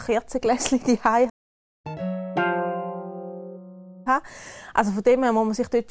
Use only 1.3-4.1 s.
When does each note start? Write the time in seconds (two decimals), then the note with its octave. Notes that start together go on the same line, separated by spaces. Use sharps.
1.86 D#3 A5
1.97 F#3 C#5 E5
2.37 F3 G4 C5 F5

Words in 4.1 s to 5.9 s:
haben. Also von dem her muss man sich dort